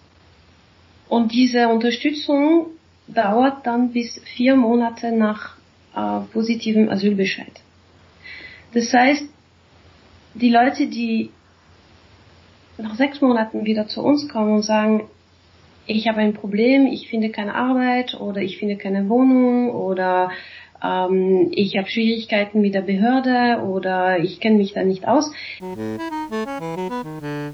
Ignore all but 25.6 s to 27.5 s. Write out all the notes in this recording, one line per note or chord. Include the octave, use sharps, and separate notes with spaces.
F#3
A2
E4
D#4
A3
C#4
E3
F#3
B3
D#3
D3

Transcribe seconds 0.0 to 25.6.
Und diese Unterstützung dauert dann bis vier Monate nach äh, positivem Asylbescheid. Das heißt, die Leute, die nach sechs Monaten wieder zu uns kommen und sagen, ich habe ein Problem, ich finde keine Arbeit oder ich finde keine Wohnung oder ähm, ich habe Schwierigkeiten mit der Behörde oder ich kenne mich da nicht aus.